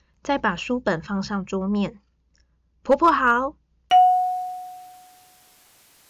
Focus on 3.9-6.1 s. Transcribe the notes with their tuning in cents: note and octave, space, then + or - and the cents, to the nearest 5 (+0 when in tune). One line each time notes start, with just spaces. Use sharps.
F#5 -20